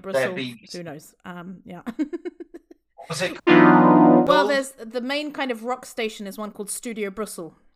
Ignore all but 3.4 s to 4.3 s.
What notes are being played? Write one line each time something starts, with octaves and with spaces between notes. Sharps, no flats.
E3 F#3 B3 D4 D#4 F4